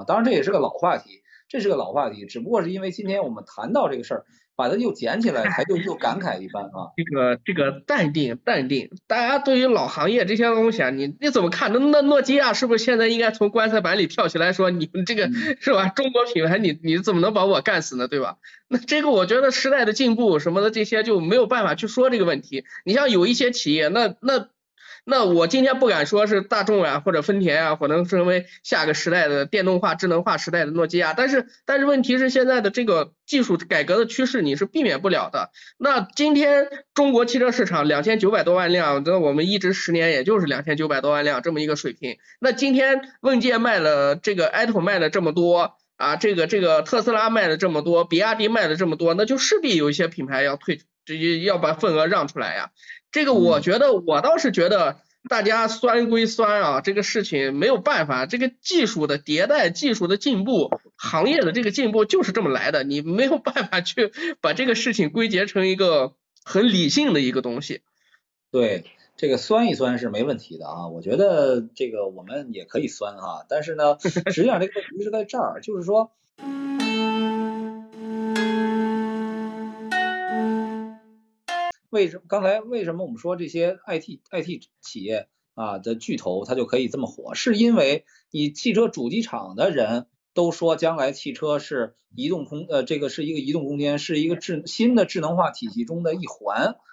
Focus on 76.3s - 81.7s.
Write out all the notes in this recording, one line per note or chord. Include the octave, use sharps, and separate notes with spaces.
C#4
A3 A4
A3
G#4
F#4
A3
F4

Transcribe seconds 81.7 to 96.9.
为什么刚才为什么我们说这些 IT IT 企业？啊的巨头，它就可以这么火，是因为你汽车主机厂的人都说，将来汽车是移动空呃，这个是一个移动空间，是一个智新的智能化体系中的一环，